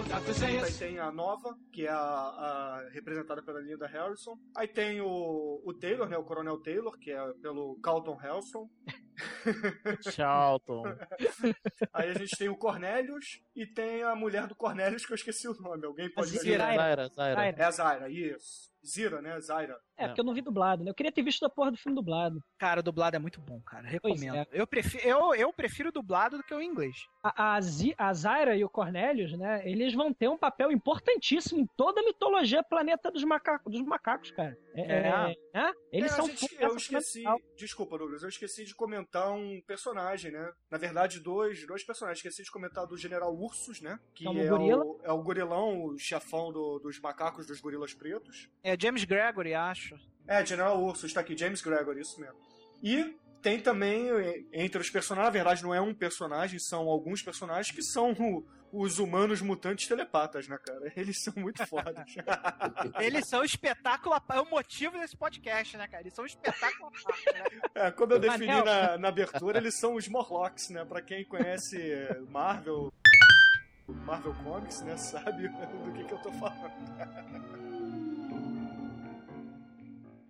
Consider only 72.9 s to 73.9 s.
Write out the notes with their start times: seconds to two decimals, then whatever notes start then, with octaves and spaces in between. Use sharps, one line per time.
73.05 A6
73.13 C#7
73.22 F#6
73.30 G6